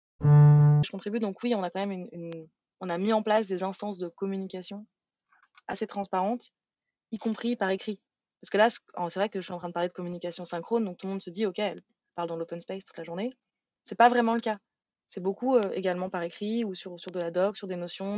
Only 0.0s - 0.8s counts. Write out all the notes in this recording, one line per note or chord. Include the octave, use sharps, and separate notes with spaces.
D3